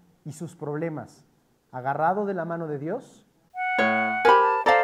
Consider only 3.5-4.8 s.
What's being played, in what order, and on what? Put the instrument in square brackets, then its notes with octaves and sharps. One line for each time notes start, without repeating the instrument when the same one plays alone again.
[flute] F#5
[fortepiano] A2 [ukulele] C#5
[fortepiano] G4 G#5 [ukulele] A#4 C5 B5
[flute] A5
[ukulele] A4 F5 [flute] C5 [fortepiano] D5 A5 A#5